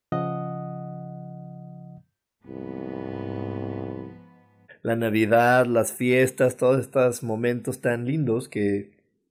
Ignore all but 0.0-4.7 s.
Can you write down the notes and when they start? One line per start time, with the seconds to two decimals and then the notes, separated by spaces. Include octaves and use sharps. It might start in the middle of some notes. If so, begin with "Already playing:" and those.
0.12 C#3 F3 D#5 F#5 D#6
2.46 C2 G#2 F3 B3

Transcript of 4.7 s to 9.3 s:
la Navidad, las fiestas, todos estos momentos tan lindos que,